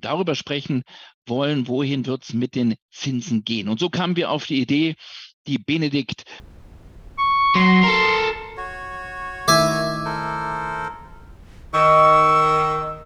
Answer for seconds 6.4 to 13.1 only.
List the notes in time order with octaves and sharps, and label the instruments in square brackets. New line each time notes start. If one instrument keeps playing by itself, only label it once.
[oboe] C#6
[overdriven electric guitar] F#3 [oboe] C6
[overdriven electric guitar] A4 A#4
[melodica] F#4 C#5
[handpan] D#3 A3 E4 [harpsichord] E5 G#5 [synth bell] D6
[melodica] A4 A#4 C5
[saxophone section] D#3 [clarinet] C#6 [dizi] E6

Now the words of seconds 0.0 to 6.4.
Darüber sprechen wollen, wohin wird's mit den Zinsen gehen. Und so kamen wir auf die Idee, die Benedikt